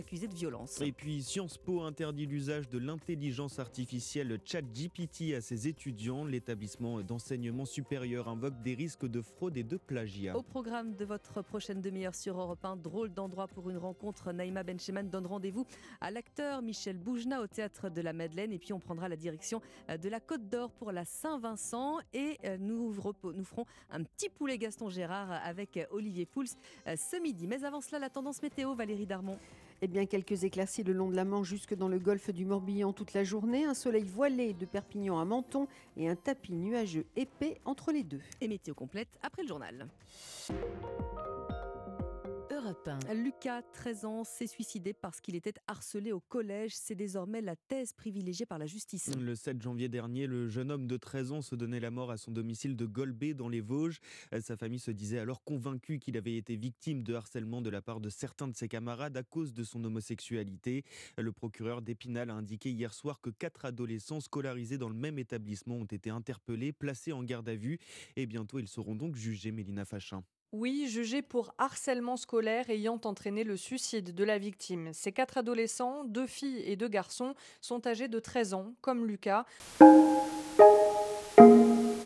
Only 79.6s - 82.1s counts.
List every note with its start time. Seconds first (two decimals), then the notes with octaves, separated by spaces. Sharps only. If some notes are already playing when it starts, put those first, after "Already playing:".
79.81 D#4 C5 G#5
80.59 G#4 D#5 G#5
81.38 A#3 G#4 F5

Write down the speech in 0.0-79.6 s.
accusés de violence. Et puis Sciences Po interdit l'usage de l'intelligence artificielle artificielle ChatGPT à ses étudiants. L'établissement d'enseignement supérieur invoque des risques de fraude et de plagiat. Au programme de votre prochaine demi-heure sur Europe 1, drôle d'endroit pour une rencontre. Naïma Bencheman donne rendez-vous à l'acteur Michel Boujna au théâtre de la Madeleine. Et puis on prendra la direction euh, de la Côte d'Or pour la Saint-Vincent. Et euh, nous, nous ferons un petit poulet Gaston Gérard avec euh, Olivier Pouls ce midi. Mais avant cela, la tendance météo, Valérie Darmon. Eh bien, quelques éclaircies le long de la Manche jusque dans le golfe du Morbihan toute la journée. Un soleil voilé de Perpignan à Menton et un tapis nuageux épais entre les deux. Et météo complète après le journal. Lucas, 13 ans, s'est suicidé parce qu'il était harcelé au collège. C'est désormais la thèse privilégiée par la justice. Le 7 janvier dernier, le jeune homme de 13 ans se donnait la mort à son domicile de Golbet dans les Vosges. Sa famille se disait alors convaincue qu'il avait été victime de harcèlement de la part de certains de ses camarades à cause de son homosexualité. Le procureur d'Épinal a indiqué hier soir que quatre adolescents scolarisés dans le même établissement ont été interpellés, placés en garde à vue et bientôt ils seront donc jugés, Mélina Fachin. Oui, jugé pour harcèlement scolaire ayant entraîné le suicide de la victime. Ces quatre adolescents, deux filles et deux garçons, sont âgés de 13 ans, comme Lucas.